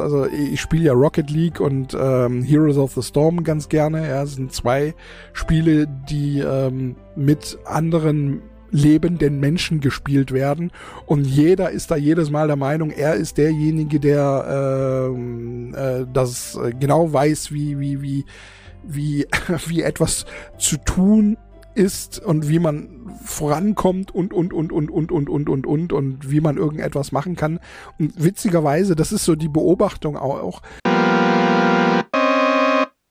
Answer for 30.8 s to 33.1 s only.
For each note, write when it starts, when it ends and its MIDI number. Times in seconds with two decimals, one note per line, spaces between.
30.85 32.01 53
30.85 32.01 55
30.85 32.01 58
30.85 32.01 59
32.14 32.84 60
32.14 32.84 61
32.14 32.84 75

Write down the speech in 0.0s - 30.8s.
Also ich spiele ja Rocket League und ähm, Heroes of the Storm ganz gerne. Ja, es sind zwei Spiele, die ähm, mit anderen lebenden Menschen gespielt werden. Und jeder ist da jedes Mal der Meinung, er ist derjenige, der ähm, äh, das genau weiß, wie, wie, wie, wie, wie etwas zu tun ist und wie man vorankommt und und und und und und und und und und wie man irgendetwas machen kann. Und witzigerweise, das ist so die Beobachtung auch,